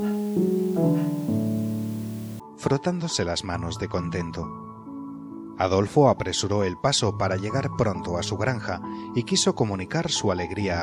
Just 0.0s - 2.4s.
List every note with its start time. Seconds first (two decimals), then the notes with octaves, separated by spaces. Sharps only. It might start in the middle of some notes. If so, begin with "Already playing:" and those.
Already playing: G#3
0.36 F#3
0.76 E3
0.83 D3
1.28 A2